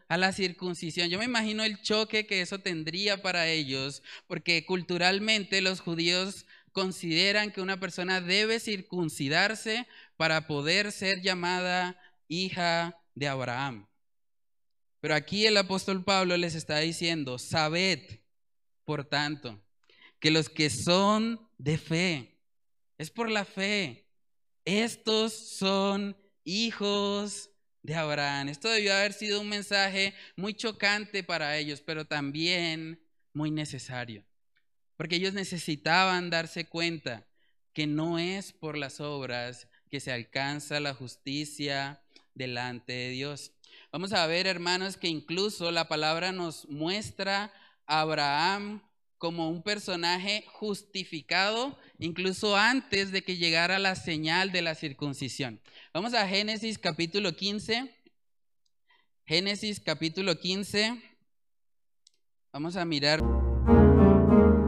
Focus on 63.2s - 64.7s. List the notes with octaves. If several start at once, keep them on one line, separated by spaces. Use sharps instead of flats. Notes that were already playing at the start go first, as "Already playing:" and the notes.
Already playing: C2 A#2
E2 C#3 G#3 A#3
G3 A3
D#2 C#3 G#3 A#3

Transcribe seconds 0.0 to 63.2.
a la circuncisión. Yo me imagino el choque que eso tendría para ellos, porque culturalmente los judíos consideran que una persona debe circuncidarse para poder ser llamada hija de Abraham. Pero aquí el apóstol Pablo les está diciendo, sabed, por tanto, que los que son de fe, es por la fe, estos son hijos de Abraham. Esto debió haber sido un mensaje muy chocante para ellos, pero también muy necesario. Porque ellos necesitaban darse cuenta que no es por las obras que se alcanza la justicia delante de Dios. Vamos a ver, hermanos, que incluso la palabra nos muestra a Abraham como un personaje justificado incluso antes de que llegara la señal de la circuncisión. Vamos a Génesis capítulo 15. Génesis capítulo 15. Vamos a mirar